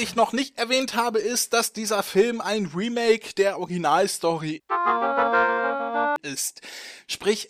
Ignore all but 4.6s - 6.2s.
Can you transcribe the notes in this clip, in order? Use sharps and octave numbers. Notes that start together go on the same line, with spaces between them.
F4 G4 A4
A#3 F#4 G#4
C#4 G4
A#3 A4 B4
F4 A#4 C5
A#3
C#4
A#3
D4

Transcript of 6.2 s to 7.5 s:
ist. Sprich,